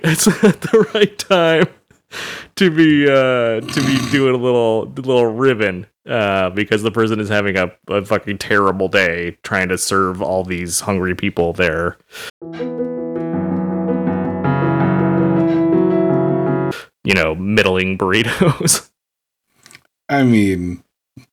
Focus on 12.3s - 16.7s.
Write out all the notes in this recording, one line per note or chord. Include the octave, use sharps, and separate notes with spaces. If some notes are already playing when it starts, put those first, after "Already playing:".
E3
B3
B3
E3
E3
F#2
F#2
E3
B3
F#2
F#2
C#3
E3
F#2
E3
E3
E4
E4
F#3
E4
C#3
C#3
C#3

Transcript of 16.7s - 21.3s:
you know middling burritos. I mean,